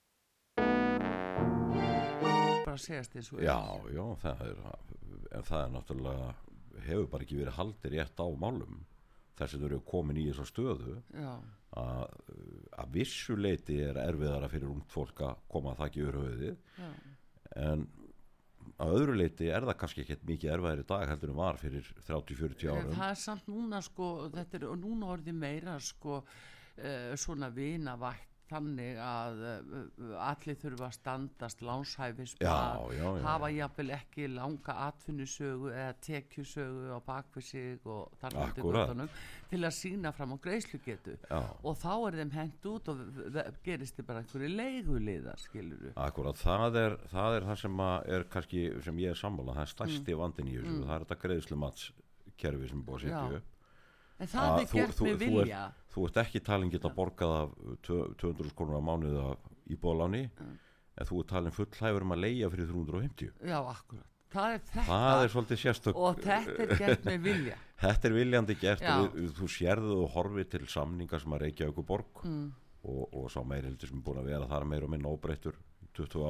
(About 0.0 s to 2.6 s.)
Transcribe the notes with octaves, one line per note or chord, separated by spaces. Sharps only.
B1 B2 A3 B3
F#2
E1 A#2
D3 G4 F5
D#3 G#3 A#4 F#5 A#5 D6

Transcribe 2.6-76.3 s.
bara að segjast eins og er. Já, já, það er en það er náttúrulega hefur bara ekki verið haldið rétt á málum þess að þau eru komin í þessa stöðu já, að, að vissuleiti er erfiðara fyrir ungt fólk að koma að þakki yfir höfuðið. Já, en að öðru leiti er það kannski ekkert mikið erfiðar í dag heldur en var fyrir 30-40 en árum. það er samt núna sko, er og núna orðið meira sko svona vinavætt þannig að uh, allir þurfa að standast lánshæfis hafa jafnvel ekki langa atvinnusögu eða tekjusögu á bakvið sig og þar fram til að sína fram á greiðslugetu. Já. og þá er þeim hent út og gerist þið bara einhverju leiguliðar skilur Akkurat, það er, það er það sem er kannski, sem ég er sammála, það er stærsti vandin í þessu, það er þetta greiðslumatskerfi sem búið að setja Mm. Upp en það Að er gert með vilja ert, þú ert ekki talin geta borgað af tvö- 200 skonur á mánuði af íbúðaláni Mm. en þú ert talin full hæfur um að leia fyrir 350 já, akkurat, það er þetta það er svolítið sérstök og þetta er gert með vilja þetta er viljandi gert Já. og þú sérðu og horfið til samninga sem að reykja ykkur borg mm. og, og sá meirhildi sem er búin að vera þar meir og minna óbreyttur í 20